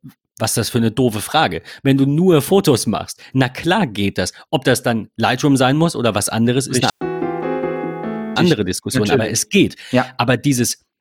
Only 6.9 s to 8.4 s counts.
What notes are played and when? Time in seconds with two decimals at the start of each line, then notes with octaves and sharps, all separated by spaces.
7.01 E3 F#4
7.22 E3 F4 G4
7.42 C4 F#4 G#4
7.63 E3 F#4 G#4
7.83 E3
8.03 A3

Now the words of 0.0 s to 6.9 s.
was das für eine doofe Frage? Wenn du nur Fotos machst, na klar geht das. Ob das dann Lightroom sein muss oder was anderes, ist Richtig.